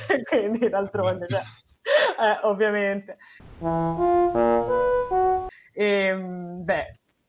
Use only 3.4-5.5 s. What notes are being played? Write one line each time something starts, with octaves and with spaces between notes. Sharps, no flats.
E3
F4
A#2
B4
F#4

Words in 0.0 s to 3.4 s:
quindi d'altronde, cioè, eh, ovviamente.